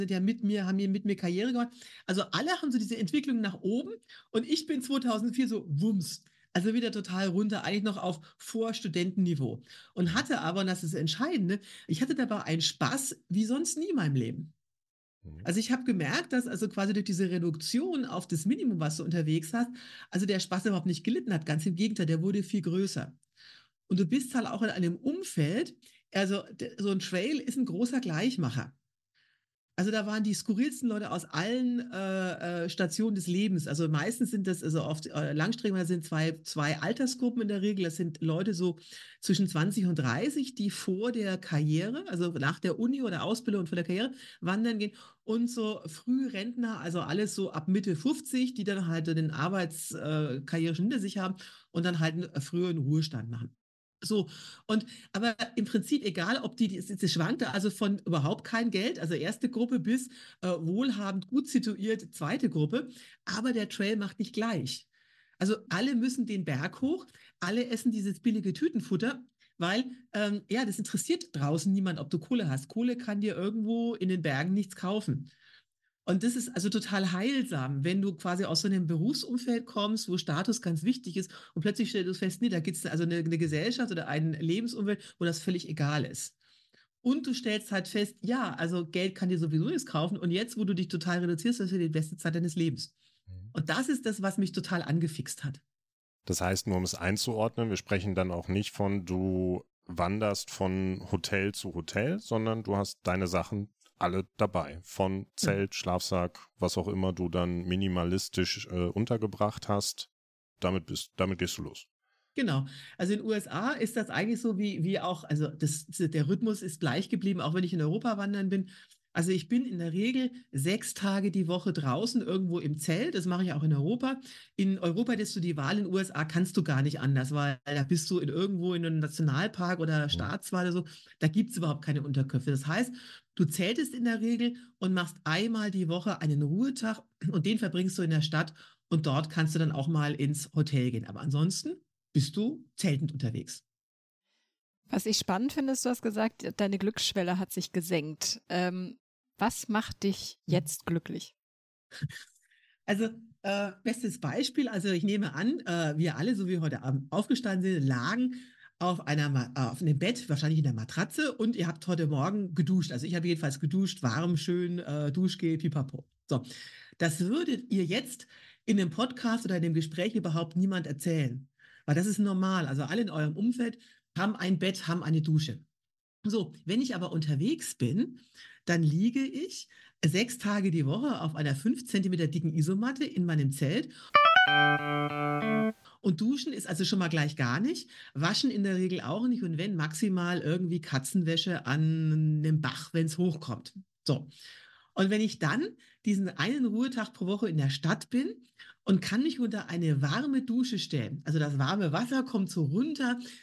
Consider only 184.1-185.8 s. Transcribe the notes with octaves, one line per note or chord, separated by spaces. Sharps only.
D5
E5
F#5
D3 G5
D3
D3
A3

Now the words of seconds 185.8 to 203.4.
und duschen ist also schon mal gleich gar nicht, waschen in der Regel auch nicht und wenn maximal irgendwie Katzenwäsche an einem Bach, wenn es hochkommt. So. Und wenn ich dann diesen einen Ruhetag pro Woche in der Stadt bin und kann mich unter eine warme Dusche stellen, also das warme Wasser kommt so runter,